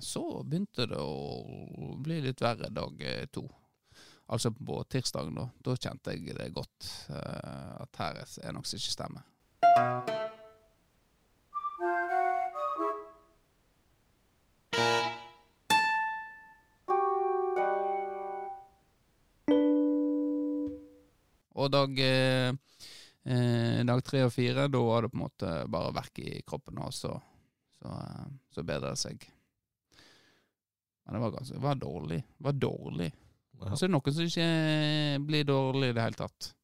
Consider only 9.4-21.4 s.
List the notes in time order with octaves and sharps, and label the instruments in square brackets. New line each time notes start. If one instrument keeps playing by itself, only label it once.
[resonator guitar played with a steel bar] F5
B2
A3
[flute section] D6
F4 A5 G6
F#4 F5 F#5
D5 C#6 D#6
E4 G#4 C#6
[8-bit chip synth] A#2 A#4 [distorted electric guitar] E4 [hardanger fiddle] G#5 A#5
[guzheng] A5
[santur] F#4 G4
G3 D#5 F#5
[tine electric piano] D4 B4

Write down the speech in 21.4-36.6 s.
Og dag eh, dag tre og fire, da var det på en måte bare verk i kroppen, og så, så, uh, så bedret det seg. Men det var ganske Det var dårlig. Det var dårlig. Ja. Og så er det noen som ikke blir dårlig i det hele tatt.